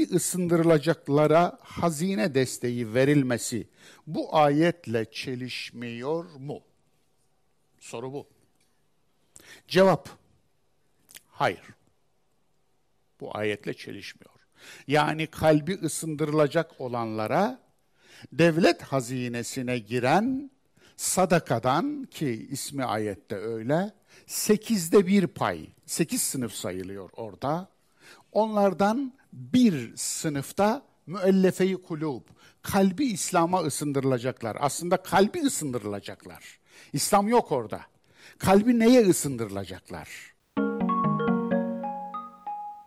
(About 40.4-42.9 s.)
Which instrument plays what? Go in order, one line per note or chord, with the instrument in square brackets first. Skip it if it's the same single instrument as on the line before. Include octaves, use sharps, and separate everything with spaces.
[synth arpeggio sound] G#3 C#4 [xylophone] A#4
[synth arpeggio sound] F#3 A#3
[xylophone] C#6
[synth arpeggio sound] D#3 G#3
[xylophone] A#4
[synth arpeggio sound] F#3 A#3
[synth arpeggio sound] F#3 A#3 [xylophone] C#5
[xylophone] G#5
D#6
G#5